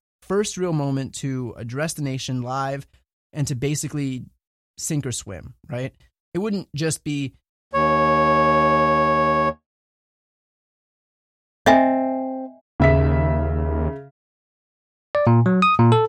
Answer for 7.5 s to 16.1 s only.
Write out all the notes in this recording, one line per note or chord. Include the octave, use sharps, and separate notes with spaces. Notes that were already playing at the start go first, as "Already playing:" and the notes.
D#2 C#5
C4 D#5 E5 G#5
D#2 C#3 E5 B6
D5
A#2
F#3
D#6
A#2
A4